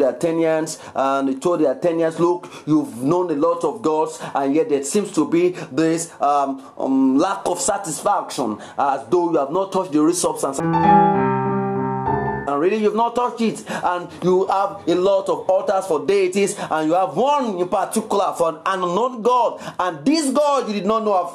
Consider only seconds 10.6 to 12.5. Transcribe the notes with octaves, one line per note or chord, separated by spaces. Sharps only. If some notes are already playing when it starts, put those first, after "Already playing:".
Already playing: E3
A5
G3 G#5
C3
G3
C3
C#2 A5
A5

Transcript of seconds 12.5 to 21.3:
and really you've not touched and you have a lot of altars for deities and you have one in particular for an unknown God and this God you did not know have